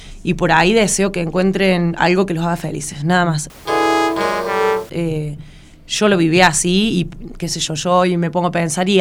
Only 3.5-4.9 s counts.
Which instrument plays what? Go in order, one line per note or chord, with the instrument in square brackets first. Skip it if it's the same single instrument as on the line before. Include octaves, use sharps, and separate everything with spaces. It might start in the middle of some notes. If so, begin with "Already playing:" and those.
[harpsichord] B2 D3 [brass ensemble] E4 [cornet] G#4
[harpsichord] F#2 A#2 [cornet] G#3
[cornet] G3 [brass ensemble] A4